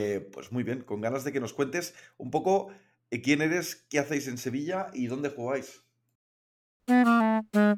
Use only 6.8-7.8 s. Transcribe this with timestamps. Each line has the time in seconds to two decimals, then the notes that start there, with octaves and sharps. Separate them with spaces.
6.88 B3
7.05 A#3
7.20 A3
7.54 G#3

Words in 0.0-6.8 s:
Eh, pues muy bien, con ganas de que nos cuentes un poco eh, quién eres, qué hacéis en Sevilla y dónde jugáis.